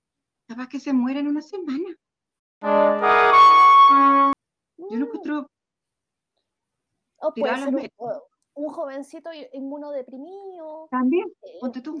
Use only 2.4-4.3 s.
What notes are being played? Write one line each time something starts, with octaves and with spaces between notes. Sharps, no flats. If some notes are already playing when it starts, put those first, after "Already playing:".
G#3 D4
E4 G#4 A#4 F#5 D6 D#6
C#6
C#4